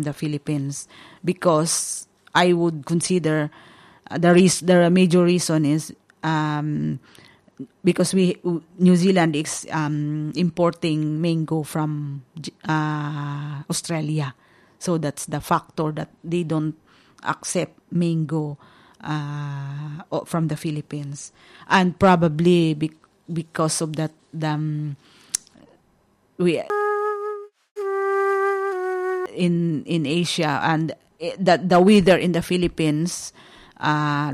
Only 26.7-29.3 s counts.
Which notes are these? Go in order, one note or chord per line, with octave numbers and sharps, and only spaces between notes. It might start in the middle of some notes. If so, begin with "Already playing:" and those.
Already playing: G#4
G#4
G4
F#4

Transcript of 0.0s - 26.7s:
the Philippines because I would consider the res- the major reason is um, because we New Zealand is um, importing mango from uh, Australia, so that's the factor that they don't accept mango uh, from the Philippines, and probably be- because of that the um, we